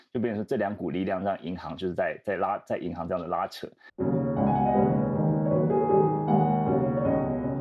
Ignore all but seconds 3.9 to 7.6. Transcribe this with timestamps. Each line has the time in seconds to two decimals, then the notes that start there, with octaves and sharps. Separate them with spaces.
3.98 D#2 C#3 F#3
4.37 C#2 B2 G#3 F#5
4.47 G#5
4.55 F#5
4.65 D#5
4.75 D#2 C#3 G#3 B4
5.14 D#2 D#3 G#3
5.45 C#5
5.51 D#2 D#3 F#3 B4
5.70 G#4
5.89 G#2 D#3 G#3 G#4
6.27 D#2 D#3 G#3 F#5
6.66 D#2 C#3 F#3
6.97 C#5
7.05 C#2 B2 G#3 D#5
7.44 C#3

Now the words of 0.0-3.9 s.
就变成说这两股力量让银行就是在在拉在银行这样的拉扯。